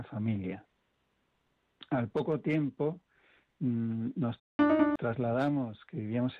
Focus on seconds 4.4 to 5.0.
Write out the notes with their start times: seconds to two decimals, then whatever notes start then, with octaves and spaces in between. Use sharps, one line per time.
4.59 D4
4.69 D#4
4.79 D4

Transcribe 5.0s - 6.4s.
trasladamos, que vivíamos